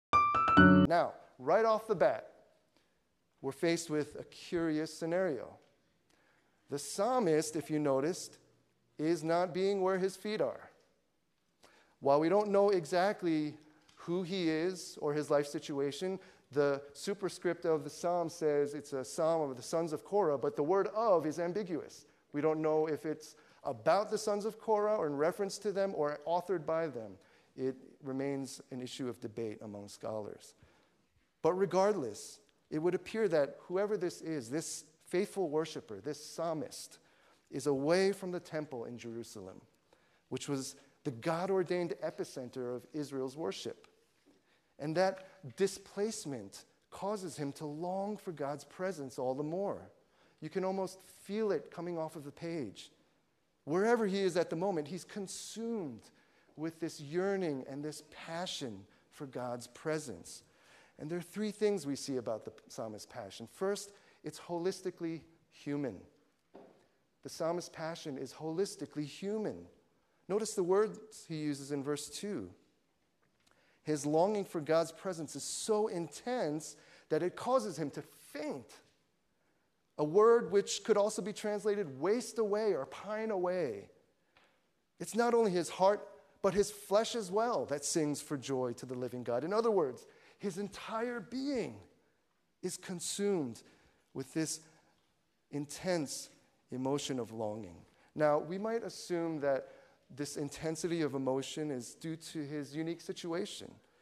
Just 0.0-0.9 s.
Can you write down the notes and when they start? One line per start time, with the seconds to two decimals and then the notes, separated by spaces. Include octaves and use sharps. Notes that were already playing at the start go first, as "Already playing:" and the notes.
0.13 D6
0.35 E6
0.48 E6
0.57 F#2 D3 F#3 F#6